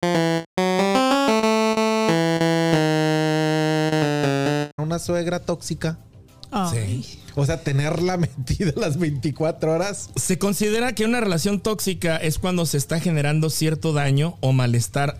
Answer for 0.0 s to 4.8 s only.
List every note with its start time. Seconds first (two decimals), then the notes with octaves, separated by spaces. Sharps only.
0.03 F3
0.15 E3
0.57 F#3
0.79 G3
0.95 C4
1.11 C#4
1.28 A3
1.43 A3
1.76 A3
2.09 E3
2.41 E3
2.73 D#3
3.92 D#3
4.02 D3
4.24 C#3
4.45 D3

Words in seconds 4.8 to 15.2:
a una suegra tóxica, Ay. o sea, tenerla metida las 24 horas. Se considera que una relación tóxica es cuando se está generando cierto daño o malestar